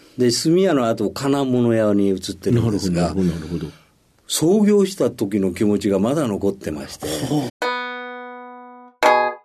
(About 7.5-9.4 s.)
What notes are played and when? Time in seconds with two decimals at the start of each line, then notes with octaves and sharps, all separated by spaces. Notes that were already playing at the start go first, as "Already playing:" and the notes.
7.62 B3
9.03 B2 G#4